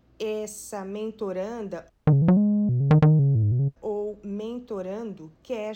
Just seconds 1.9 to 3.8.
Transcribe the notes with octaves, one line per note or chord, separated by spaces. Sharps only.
D#3
C#3
E3
F#3
G#3
B2
C#3
D#3
D#3
C#3
A2
G#2
B2
C#3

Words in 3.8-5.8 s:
ou mentorando quer